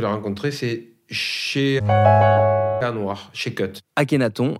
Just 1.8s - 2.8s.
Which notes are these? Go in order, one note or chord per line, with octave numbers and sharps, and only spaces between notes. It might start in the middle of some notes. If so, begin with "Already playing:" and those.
Already playing: G#2
C#5 F#5
E5 G#5
C#5 F#5
C#5 F#5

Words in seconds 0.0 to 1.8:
l'ai rencontré, c'est chez